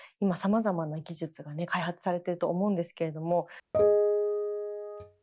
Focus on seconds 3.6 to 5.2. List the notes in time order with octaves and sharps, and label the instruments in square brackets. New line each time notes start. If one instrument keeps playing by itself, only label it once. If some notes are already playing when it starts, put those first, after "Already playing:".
[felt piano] G#4 D#5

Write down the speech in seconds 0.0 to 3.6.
今様々な技術がね、開発されていると思うんですけれども、